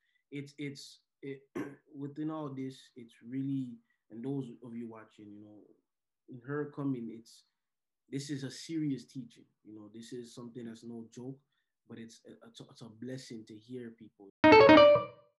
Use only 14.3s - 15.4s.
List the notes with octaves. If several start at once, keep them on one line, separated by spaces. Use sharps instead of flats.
D#4
A4
C#5
D#4
D5